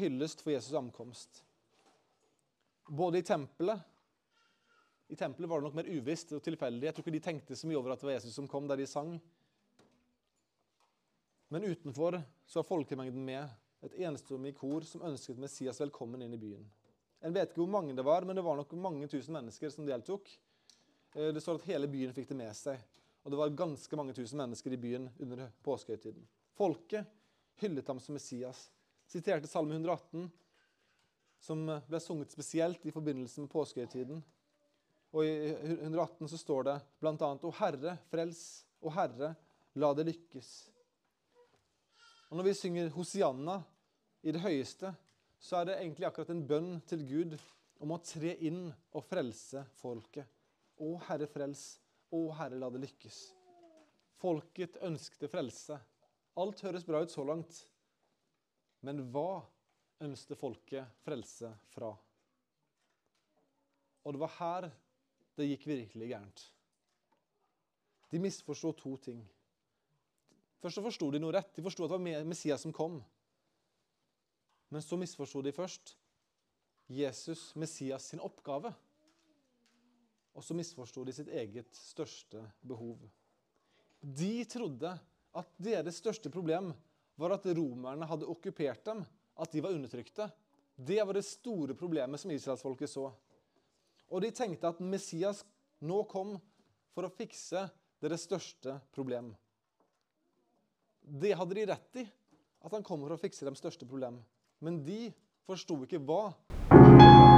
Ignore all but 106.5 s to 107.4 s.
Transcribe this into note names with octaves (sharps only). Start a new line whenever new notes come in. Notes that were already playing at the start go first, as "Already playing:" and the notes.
D2 C3 F3 G#3
G#5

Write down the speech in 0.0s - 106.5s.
hyllest for Jesus' ankomst. Både i tempelet I tempelet var det nok mer uvisst og tilfeldig. Jeg tror ikke de tenkte så mye over at det var Jesus som kom der de sang. Men utenfor så var folkemengden med, et enstemmig kor som ønsket Messias velkommen inn i byen. En vet ikke hvor mange det var, men det var nok mange tusen mennesker som deltok. Eh, det står at hele byen fikk det med seg. Og det var ganske mange tusen mennesker i byen under påskehøytiden. Folket hyllet ham som Messias siterte Salme 118, som ble sunget spesielt i forbindelse med påskehøytiden. Og I 118 så står det bl.a.: O Herre, frels, O Herre, la det lykkes. Og Når vi synger Hosianna i det høyeste, så er det egentlig akkurat en bønn til Gud om å tre inn og frelse folket. Å Herre, frels. Å Herre, la det lykkes. Folket ønskte frelse. Alt høres bra ut så langt. Men hva ønsket folket frelse fra? Og det var her det gikk virkelig gærent. De misforsto to ting. Først så forsto de noe rett. De forsto at det var Messias som kom. Men så misforsto de først Jesus, Messias, sin oppgave. Og så misforsto de sitt eget største behov. De trodde at deres største problem var at romerne hadde okkupert dem, at de var undertrykte. Det var det store problemet som israelsfolket så. Og de tenkte at Messias nå kom for å fikse deres største problem. Det hadde de rett i, at han kom for å fikse deres største problem. Men de forsto ikke hva